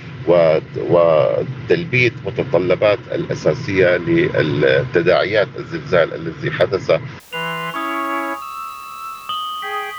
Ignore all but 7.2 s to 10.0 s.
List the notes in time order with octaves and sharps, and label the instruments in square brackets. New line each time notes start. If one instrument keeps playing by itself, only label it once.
[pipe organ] E3 B4 C6 [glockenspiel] F7
[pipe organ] C#4 E4 C#5 [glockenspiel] C#6 D#6
[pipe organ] E6
[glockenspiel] D#6 F#7 G7
[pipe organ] G#4 G5 [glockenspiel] B6